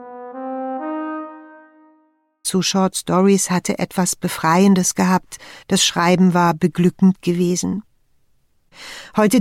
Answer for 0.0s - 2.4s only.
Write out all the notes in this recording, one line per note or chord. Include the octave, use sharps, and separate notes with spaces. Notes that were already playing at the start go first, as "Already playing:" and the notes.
Already playing: B3
C4
D#4